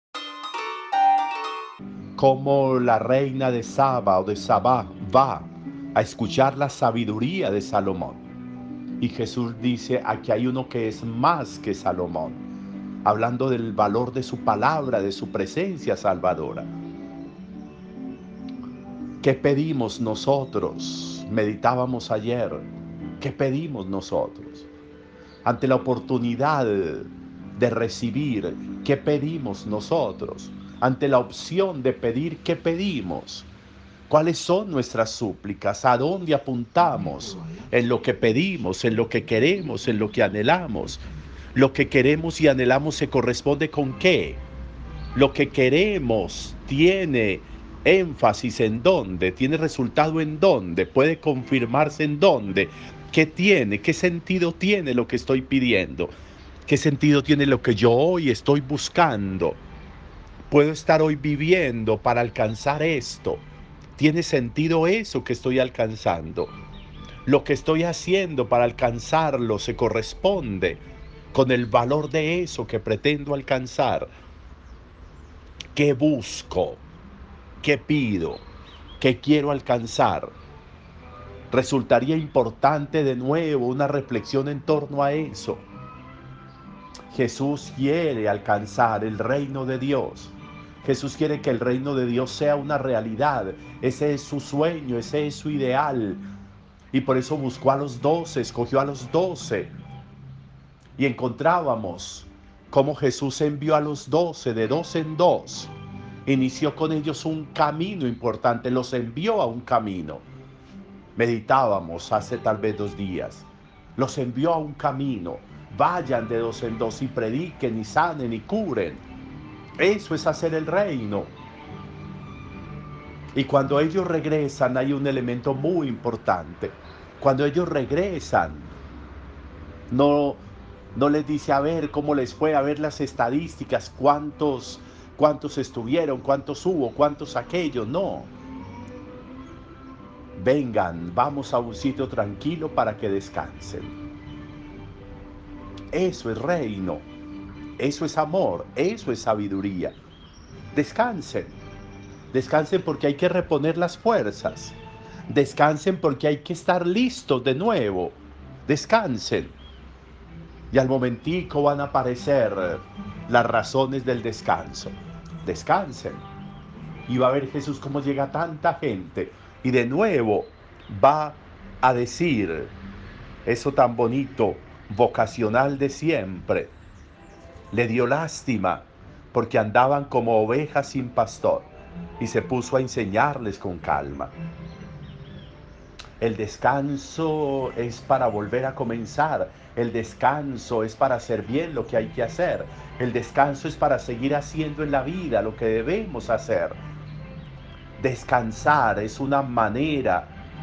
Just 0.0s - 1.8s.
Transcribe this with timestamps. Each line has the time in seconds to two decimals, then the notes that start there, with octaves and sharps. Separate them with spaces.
0.15 D4 C6 D#6
0.43 D#6
0.54 F#4 A4 A#5 D6
0.92 D4 G5 A#5
1.18 A#5 D6
1.31 F#4 A4
1.44 C6 D#6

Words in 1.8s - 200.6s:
cómo la reina de Saba o de Sabá va a escuchar la sabiduría de Salomón. Y Jesús dice, aquí hay uno que es más que Salomón, hablando del valor de su palabra, de su presencia salvadora. ¿Qué pedimos nosotros? Meditábamos ayer. ¿Qué pedimos nosotros? Ante la oportunidad de recibir, ¿qué pedimos nosotros? Ante la opción de pedir, ¿qué pedimos? ¿Cuáles son nuestras súplicas? ¿A dónde apuntamos? En lo que pedimos, en lo que queremos, en lo que anhelamos. Lo que queremos y anhelamos se corresponde con qué? Lo que queremos tiene énfasis en dónde, tiene resultado en dónde, puede confirmarse en dónde, qué tiene, qué sentido tiene lo que estoy pidiendo. ¿Qué sentido tiene lo que yo hoy estoy buscando? Puedo estar hoy viviendo para alcanzar esto. ¿Tiene sentido eso que estoy alcanzando? Lo que estoy haciendo para alcanzarlo se corresponde con el valor de eso que pretendo alcanzar. ¿Qué busco? ¿Qué pido? ¿Qué quiero alcanzar? Resultaría importante de nuevo una reflexión en torno a eso. Jesús quiere alcanzar el reino de Dios. Jesús quiere que el reino de Dios sea una realidad. Ese es su sueño, ese es su ideal. Y por eso buscó a los doce, escogió a los doce. Y encontrábamos cómo Jesús envió a los doce de dos en dos. Inició con ellos un camino importante, los envió a un camino. Meditábamos hace tal vez dos días. Los envió a un camino vayan de dos en dos y prediquen y sanen y curen. Eso es hacer el reino. Y cuando ellos regresan hay un elemento muy importante. Cuando ellos regresan, no, no les dice a ver cómo les fue, a ver las estadísticas, cuántos, cuántos estuvieron, cuántos hubo, cuántos aquellos, no. Vengan, vamos a un sitio tranquilo para que descansen. Eso es reino. Eso es amor. Eso es sabiduría. Descansen. Descansen porque hay que reponer las fuerzas. descansen porque hay que estar listos de nuevo. Descansen. Y al momentico van a aparecer las razones del descanso. Descansen. Y va a ver Jesús cómo llega tanta gente. Y de nuevo va a decir eso tan bonito, vocacional de siempre. Le dio lástima porque andaban como ovejas sin pastor y se puso a enseñarles con calma. El descanso es para volver a comenzar. El descanso es para hacer bien lo que hay que hacer. El descanso es para seguir haciendo en la vida lo que debemos hacer. Descansar es una manera